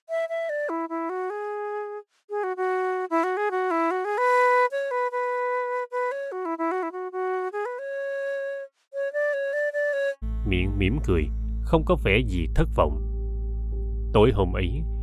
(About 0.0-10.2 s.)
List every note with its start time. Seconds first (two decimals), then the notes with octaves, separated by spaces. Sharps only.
0.09 E5
0.29 E5
0.49 D5
0.69 E4
0.89 E4
1.09 F#4
1.30 G#4
2.30 G#4
2.43 F#4
2.57 F#4
3.10 E4
3.23 F#4
3.37 G#4
3.51 F#4
3.71 E4
3.91 F#4
4.05 G#4
4.18 B4
4.71 C#5
4.91 B4
5.11 B4
5.91 B4
6.11 C#5
6.32 F#4
6.45 E4
6.58 E4
6.71 F#4
6.83 E4
6.92 F#4
7.12 F#4
7.52 G#4
7.65 B4
7.79 C#5
8.93 C#5
9.13 D5
9.33 C#5
9.53 D5
9.73 D5
9.93 C#5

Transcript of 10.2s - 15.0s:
Miệng mỉm cười Không có vẻ gì thất vọng. Tối hôm ấy